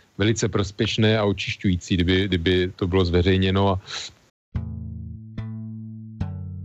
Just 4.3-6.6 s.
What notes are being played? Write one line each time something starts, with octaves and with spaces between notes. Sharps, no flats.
E2 A2 C3 A3
A2 A3
F#2 D3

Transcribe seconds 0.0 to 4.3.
velice prospěšné a očišťující, kdyby, kdyby to bylo zveřejněno a